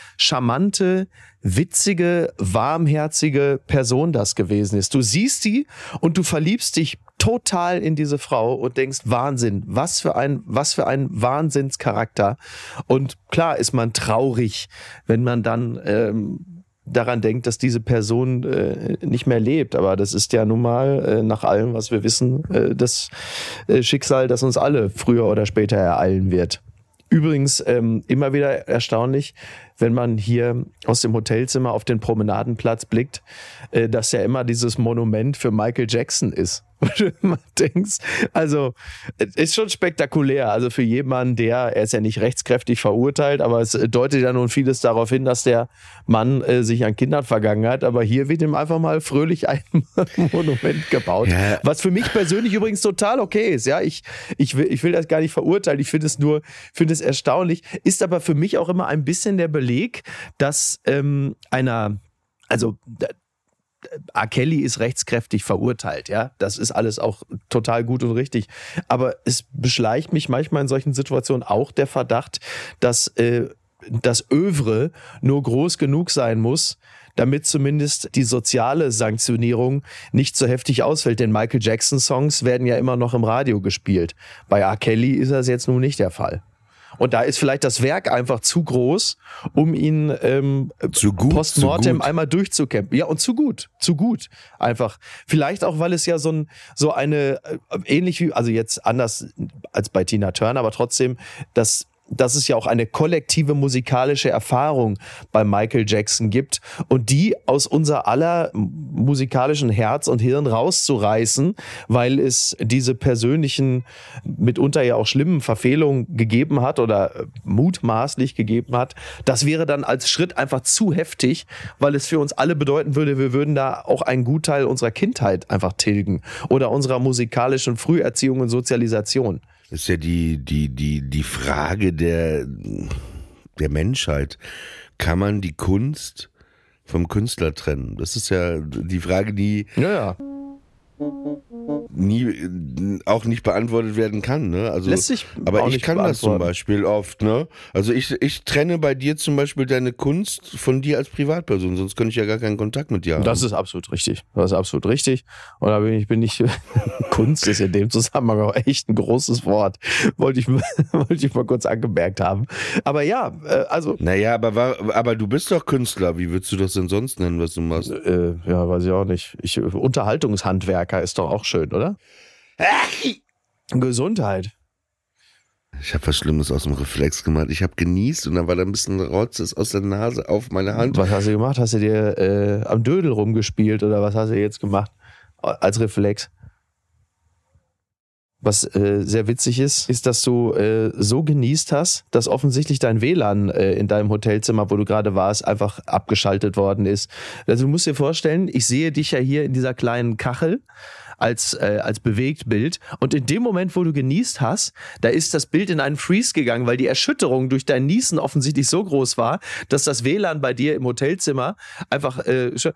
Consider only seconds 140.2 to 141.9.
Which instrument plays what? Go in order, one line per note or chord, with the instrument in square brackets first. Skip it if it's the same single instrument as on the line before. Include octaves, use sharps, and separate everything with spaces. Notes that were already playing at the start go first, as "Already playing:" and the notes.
Already playing: [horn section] C#4
[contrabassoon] D3 [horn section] C#4
[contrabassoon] D3
[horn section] A#3
[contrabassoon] D3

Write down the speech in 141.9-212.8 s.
nie auch nicht beantwortet werden kann. Ne? Also, Lässt sich aber ich kann das zum Beispiel oft. Ne? Also ich, ich trenne bei dir zum Beispiel deine Kunst von dir als Privatperson, sonst könnte ich ja gar keinen Kontakt mit dir haben. Das ist absolut richtig. Das ist absolut richtig. Und da bin ich, bin ich Kunst ist in dem Zusammenhang auch echt ein großes Wort. Wollte ich, wollte ich mal kurz angemerkt haben. Aber ja, äh, also. Naja, aber, war, aber du bist doch Künstler. Wie würdest du das denn sonst nennen, was du machst? Äh, ja, weiß ich auch nicht. Ich, Unterhaltungshandwerker ist doch auch schön, oder? Gesundheit. Ich habe was Schlimmes aus dem Reflex gemacht. Ich habe genießt und dann war da ein bisschen Rotzes aus der Nase auf meine Hand. Was hast du gemacht? Hast du dir äh, am Dödel rumgespielt oder was hast du jetzt gemacht als Reflex? Was äh, sehr witzig ist, ist, dass du äh, so genießt hast, dass offensichtlich dein WLAN äh, in deinem Hotelzimmer, wo du gerade warst, einfach abgeschaltet worden ist. Also du musst dir vorstellen, ich sehe dich ja hier in dieser kleinen Kachel als, äh, als Bewegtbild. Und in dem Moment, wo du genießt hast, da ist das Bild in einen Freeze gegangen, weil die Erschütterung durch dein Niesen offensichtlich so groß war, dass das WLAN bei dir im Hotelzimmer einfach, äh,